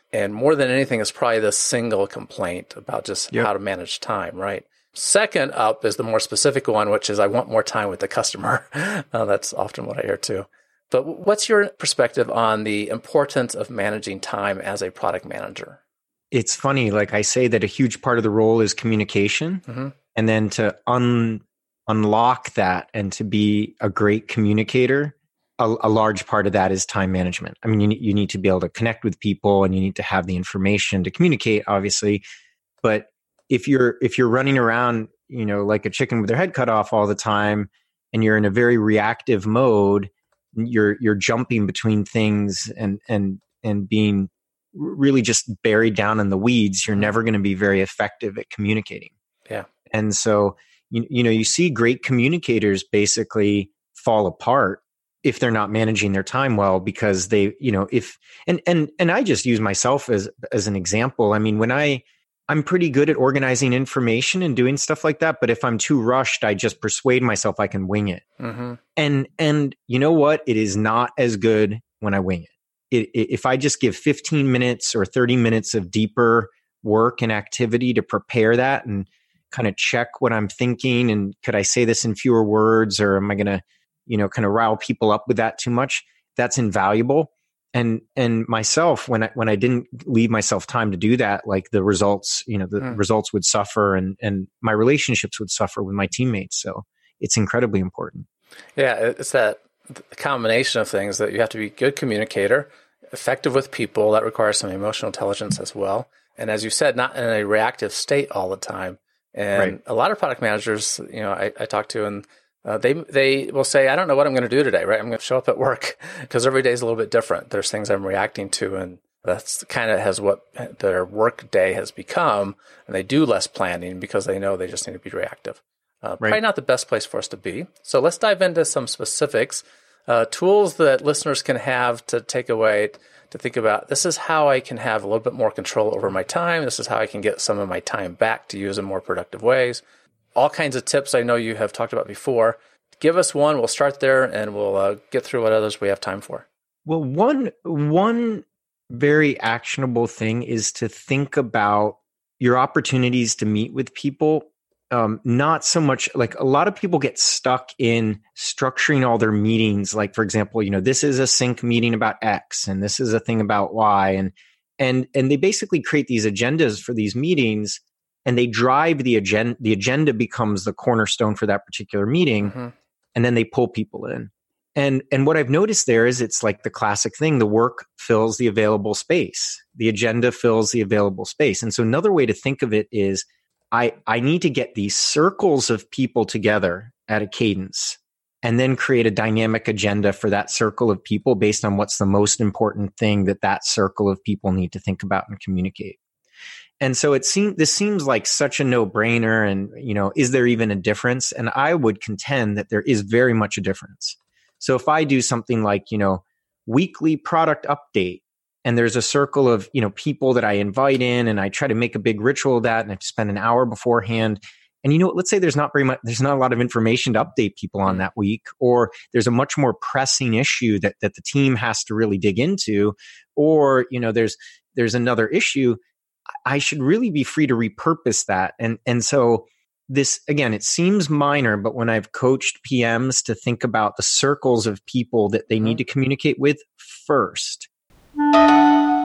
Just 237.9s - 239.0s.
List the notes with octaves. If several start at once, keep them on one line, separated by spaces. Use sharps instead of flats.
D4
D#5 E5
F#5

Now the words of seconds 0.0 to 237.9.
And more than anything, it's probably this single complaint about just yep. how to manage time, right? Second up is the more specific one, which is I want more time with the customer. uh, that's often what I hear too. But what's your perspective on the importance of managing time as a product manager? It's funny, like I say that a huge part of the role is communication. Mm-hmm. And then to un- unlock that and to be a great communicator, a, a, large part of that is time management. I mean, you, you need to be able to connect with people and you need to have the information to communicate, obviously. But if you're if you're running around you know like a chicken with their head cut off all the time and you're in a very reactive mode you're you're jumping between things and and and being really just buried down in the weeds, you're mm-hmm. never going to be very effective at communicating. Yeah. And so you, you know, you see great communicators basically fall apart if they're not managing their time well because they, you know, if and and and I just use myself as as an example. I mean, when I I'm pretty good at organizing information and doing stuff like that. But if I'm too rushed, I just persuade myself I can wing it. Mm-hmm. And and you know what? It is not as good when I wing it. It, it. If I just give 15 minutes or 30 minutes of deeper work and activity to prepare that and kind of check what I'm thinking and could I say this in fewer words or am I going to, you know, kind of rile people up with that too much? That's invaluable and and myself when i when i didn't leave myself time to do that like the results you know the mm. results would suffer and and my relationships would suffer with my teammates so it's incredibly important yeah it's that combination of things that you have to be a good communicator effective with people that requires some emotional intelligence as well and as you said not in a reactive state all the time and right. a lot of product managers you know i, I talk to and uh, they they will say, I don't know what I'm going to do today, right? I'm going to show up at work because every day is a little bit different. There's things I'm reacting to, and that's kind of has what their work day has become. And they do less planning because they know they just need to be reactive. Uh, right. Probably not the best place for us to be. So let's dive into some specifics, uh, tools that listeners can have to take away to think about. This is how I can have a little bit more control over my time. This is how I can get some of my time back to use in more productive ways all kinds of tips I know you have talked about before. Give us one. We'll start there, and we'll uh, get through what others we have time for. Well, one one very actionable thing is to think about your opportunities to meet with people. Um, not so much like a lot of people get stuck in structuring all their meetings. Like, for example, you know, this is a sync meeting about X, and this is a thing about Y, and and and they basically create these agendas for these meetings and they drive the agenda the agenda becomes the cornerstone for that particular meeting mm-hmm. and then they pull people in. And and what i've noticed there is it's like the classic thing the work fills the available space. The agenda fills the available space. And so another way to think of it is i i need to get these circles of people together at a cadence and then create a dynamic agenda for that circle of people based on what's the most important thing that that circle of people need to think about and communicate and so it seems this seems like such a no-brainer and you know is there even a difference? And i would contend that there is very much a difference. So if i do something like you know weekly product update and there's a circle of you know people that i invite in and i try to make a big ritual of that and i spend an hour beforehand. And you know let's say there's not very much there's not a lot of information to update people on mm. that week or there's a much more pressing issue that that the team has to really dig into or you know there's there's another issue I should really be free to repurpose that. And and so this again, it seems minor, but when I've coached PMs to think about the circles of people that they mm-hmm. need to communicate with first